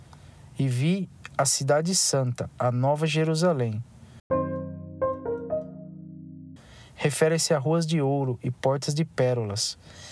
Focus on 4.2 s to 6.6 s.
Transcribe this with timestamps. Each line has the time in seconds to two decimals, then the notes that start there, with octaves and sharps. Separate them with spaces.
4.30 F#2 D#3 F#3 C4 D#4 C5
5.02 C5
5.26 A#4
5.50 D#5